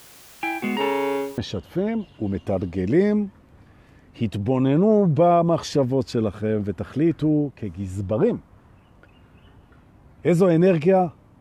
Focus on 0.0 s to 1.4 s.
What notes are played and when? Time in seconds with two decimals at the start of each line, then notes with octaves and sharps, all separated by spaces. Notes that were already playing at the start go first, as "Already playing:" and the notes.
0.43 E4 G5 G#5
0.62 G#3 B3 F#4
0.77 C#3 A4 A#5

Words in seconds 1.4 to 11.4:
משתפים ומתרגלים. התבוננו במחשבות שלכם ותחליטו כגזברים איזו אנרגיה